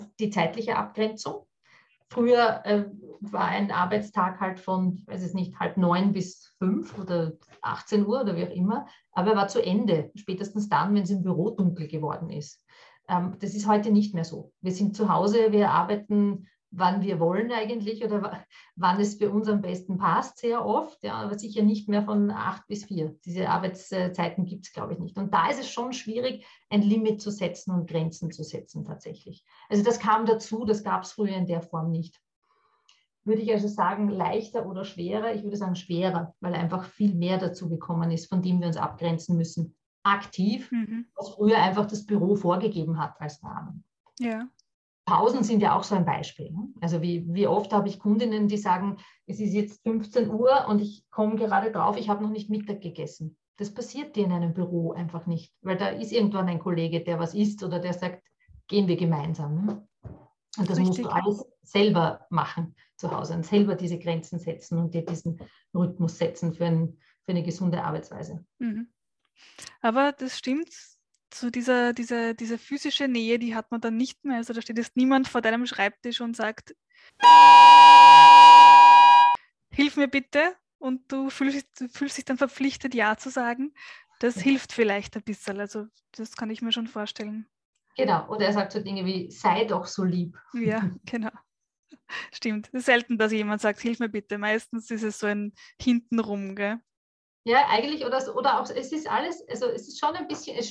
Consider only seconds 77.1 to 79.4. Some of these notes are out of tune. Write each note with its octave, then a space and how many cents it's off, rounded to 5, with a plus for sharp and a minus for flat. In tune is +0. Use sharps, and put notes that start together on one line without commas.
G#5 -30 B5 -40